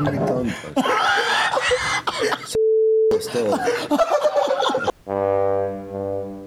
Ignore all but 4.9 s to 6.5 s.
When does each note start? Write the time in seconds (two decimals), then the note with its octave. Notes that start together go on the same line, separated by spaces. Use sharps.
5.08 G2
5.91 G2